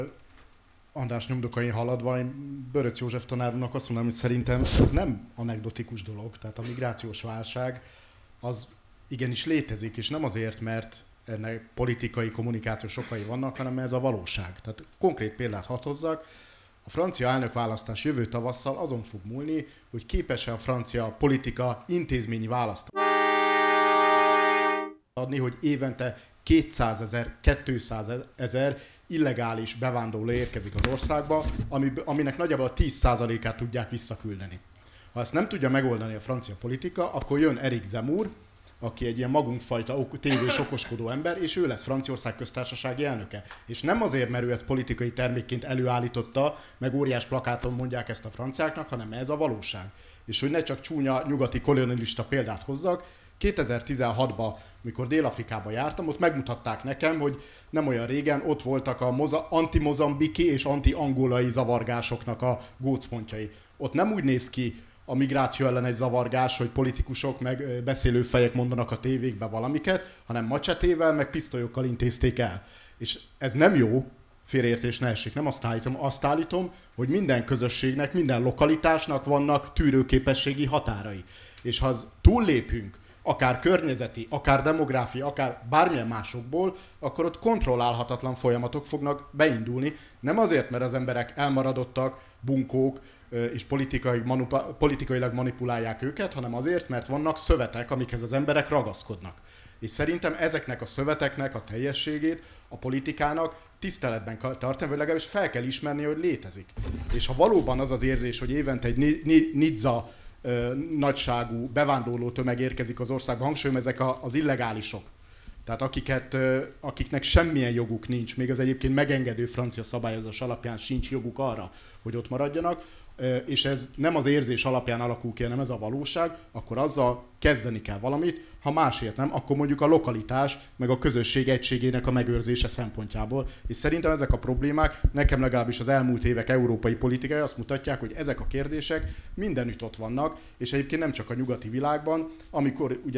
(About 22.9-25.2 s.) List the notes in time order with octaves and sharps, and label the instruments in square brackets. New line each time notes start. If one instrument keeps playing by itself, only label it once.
[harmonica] G#3 D#4 G4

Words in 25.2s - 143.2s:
adni, hogy évente 200 ezer, 200 ezer illegális bevándorló érkezik az országba, ami, aminek nagyjából a 10%-át tudják visszaküldeni. Ha ezt nem tudja megoldani a francia politika, akkor jön Erik Zemmour, aki egy ilyen magunkfajta tévés okoskodó ember, és ő lesz Franciaország köztársasági elnöke. És nem azért, mert ő ezt politikai termékként előállította, meg óriás plakáton mondják ezt a franciáknak, hanem ez a valóság. És hogy ne csak csúnya nyugati kolonialista példát hozzak, 2016-ban, mikor Dél-Afrikába jártam, ott megmutatták nekem, hogy nem olyan régen ott voltak a moza- anti-mozambiki és anti-angolai zavargásoknak a gócpontjai. Ott nem úgy néz ki a migráció ellen egy zavargás, hogy politikusok meg beszélő fejek mondanak a tévékbe valamiket, hanem macsetével, meg pisztolyokkal intézték el. És ez nem jó, félreértés ne essék, nem azt állítom, azt állítom, hogy minden közösségnek, minden lokalitásnak vannak tűrőképességi határai. És ha az túllépünk, akár környezeti, akár demográfia, akár bármilyen másokból, akkor ott kontrollálhatatlan folyamatok fognak beindulni. Nem azért, mert az emberek elmaradottak, bunkók, és politikai, manupa, politikailag manipulálják őket, hanem azért, mert vannak szövetek, amikhez az emberek ragaszkodnak. És szerintem ezeknek a szöveteknek a teljességét a politikának tiszteletben kell tartani, vagy legalábbis fel kell ismerni, hogy létezik. És ha valóban az az érzés, hogy évente egy Nidza nagyságú bevándorló tömeg érkezik az országba, hangsúlyom, ezek az illegálisok, tehát akiket, akiknek semmilyen joguk nincs, még az egyébként megengedő francia szabályozás alapján sincs joguk arra, hogy ott maradjanak, és ez nem az érzés alapján alakul ki, hanem ez a valóság, akkor azzal kezdeni kell valamit, ha másért nem, akkor mondjuk a lokalitás, meg a közösség egységének a megőrzése szempontjából. És szerintem ezek a problémák, nekem legalábbis az elmúlt évek európai politikai azt mutatják, hogy ezek a kérdések mindenütt ott vannak, és egyébként nem csak a nyugati világban, amikor ugye